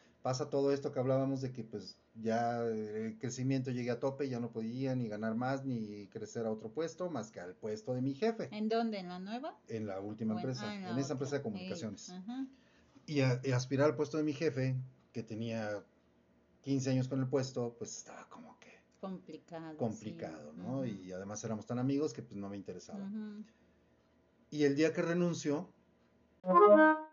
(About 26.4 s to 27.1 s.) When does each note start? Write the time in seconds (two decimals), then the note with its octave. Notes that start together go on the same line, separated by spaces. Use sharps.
26.46 F#3
26.53 F4
26.60 G#4
26.67 G#3
26.74 D#4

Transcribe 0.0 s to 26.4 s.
Pasa todo esto que hablábamos de que pues ya el crecimiento llegué a tope, ya no podía ni ganar más ni crecer a otro puesto más que al puesto de mi jefe ¿En dónde? ¿En la nueva? en la última Bueno, empresa, ah, en, la esa empresa de comunicaciones. Y, a- y aspirar al puesto de mi jefe, que tenía 15 años con el puesto, pues estaba como que Complicado. complicado, sí. ¿no? Y además éramos tan amigos que pues no me interesaba. Y el día que renunció,